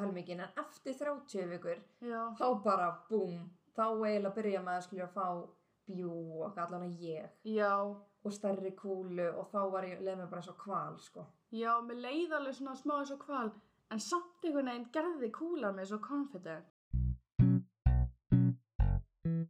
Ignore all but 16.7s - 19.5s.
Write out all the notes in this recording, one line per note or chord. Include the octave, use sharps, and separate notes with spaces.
B1
B2 F#3 C#4
B1
B2 F#3 C#4
F#1
E3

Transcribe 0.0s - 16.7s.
helmingin en eftir 30 vikur já, þá bara búm þá eiginlega byrja að skilja að fá bjú og allan að ég. Já, og stærri kúlu og þá var ég leið mér bara eins og kval sko. Já, mér leið alveg svona smá eins og kval, en samt einhvern veginn gerði kúlan mig svo confident,